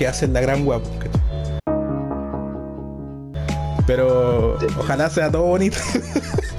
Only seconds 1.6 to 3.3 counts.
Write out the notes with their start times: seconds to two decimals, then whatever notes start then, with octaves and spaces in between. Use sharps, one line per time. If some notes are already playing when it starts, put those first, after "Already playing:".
1.67 C#2 D#4
1.89 C#3
2.11 C#2
2.33 C#2
2.55 C#2
2.78 C#2
2.99 C#3